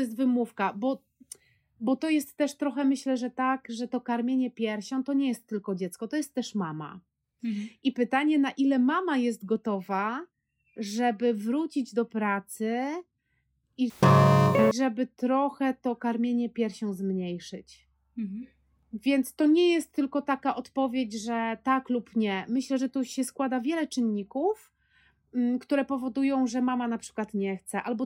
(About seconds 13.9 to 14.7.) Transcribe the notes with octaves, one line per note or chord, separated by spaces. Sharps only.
G#2 C#3 F#3
A3 C#5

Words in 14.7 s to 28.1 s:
żeby trochę to karmienie piersią zmniejszyć. Mhm. Więc to nie jest tylko taka odpowiedź, że tak lub nie. Myślę, że tu się składa wiele czynników, które powodują, że mama na przykład nie chce, albo